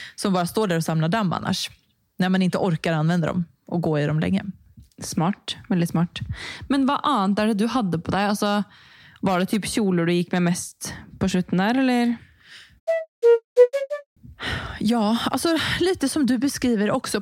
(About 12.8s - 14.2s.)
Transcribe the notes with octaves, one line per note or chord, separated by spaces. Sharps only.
E5
A#4
B4
C#5
D5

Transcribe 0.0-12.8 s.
som bara står där och samlar damm annars. När man inte orkar använda dem och gå i dem länge. Smart. Väldigt smart. Men vad annat är det du hade på dig? Alltså, var det typ kjolar du gick med mest på slutet där, eller?